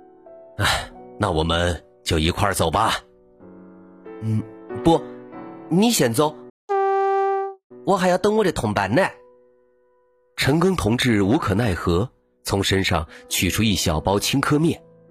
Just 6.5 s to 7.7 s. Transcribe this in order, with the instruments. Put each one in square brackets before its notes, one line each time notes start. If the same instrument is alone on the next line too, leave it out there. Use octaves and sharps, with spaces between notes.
[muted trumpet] G4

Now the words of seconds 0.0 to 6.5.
：“哎，那我们就一块儿走吧。”“嗯，不，你先走，